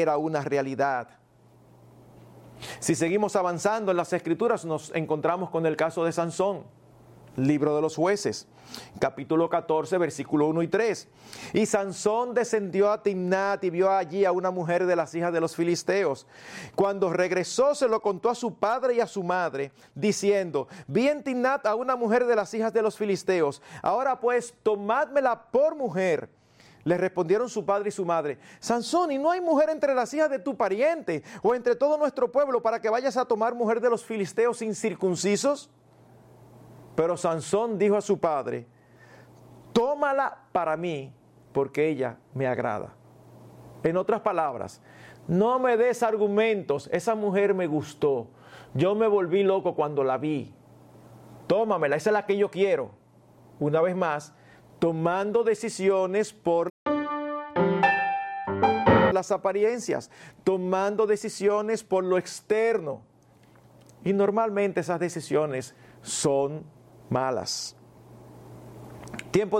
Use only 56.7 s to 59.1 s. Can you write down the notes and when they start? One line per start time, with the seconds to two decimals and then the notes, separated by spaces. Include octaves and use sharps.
56.86 D4
57.56 F3 G3
57.83 G5 A6 E7
58.47 G2
58.62 A3 G5
58.86 A#1 D#2 G#2 F#3 A3 A#3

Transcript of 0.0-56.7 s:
era una realidad. Si seguimos avanzando en las escrituras, nos encontramos con el caso de Sansón. Libro de los jueces, capítulo 14, versículo 1 y 3. Y Sansón descendió a Timnat y vio allí a una mujer de las hijas de los filisteos. Cuando regresó se lo contó a su padre y a su madre, diciendo, vi en Timnat a una mujer de las hijas de los filisteos. Ahora pues, tomádmela por mujer. Le respondieron su padre y su madre, Sansón, ¿y no hay mujer entre las hijas de tu pariente o entre todo nuestro pueblo para que vayas a tomar mujer de los filisteos incircuncisos? Pero Sansón dijo a su padre, tómala para mí, porque ella me agrada. En otras palabras, no me des argumentos, esa mujer me gustó, yo me volví loco cuando la vi. Tómamela, esa es la que yo quiero. Una vez más, tomando decisiones por